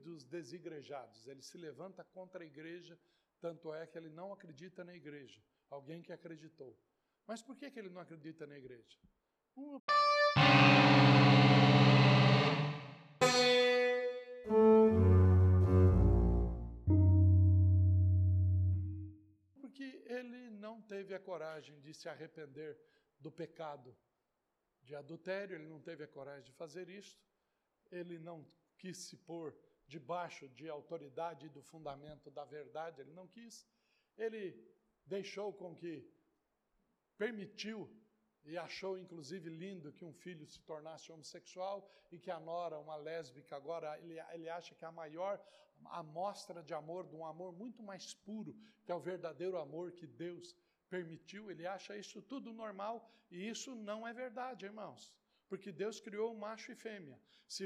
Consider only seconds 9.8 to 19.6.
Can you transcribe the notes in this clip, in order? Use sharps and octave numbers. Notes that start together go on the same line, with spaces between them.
D5
C2 D3 C#4
B3
A3
F#2
F#2
A#1
F#2 D#4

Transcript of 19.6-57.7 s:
porque ele não teve a coragem de se arrepender do pecado de adultério, ele não teve a coragem de fazer isto, ele não quis se pôr debaixo de autoridade do fundamento da verdade, ele não quis. Ele deixou com que permitiu e achou inclusive lindo que um filho se tornasse homossexual e que a nora, uma lésbica, agora ele, ele acha que é a maior amostra de amor, de um amor muito mais puro, que é o verdadeiro amor que Deus permitiu, ele acha isso tudo normal e isso não é verdade, irmãos. Porque Deus criou macho e fêmea. Se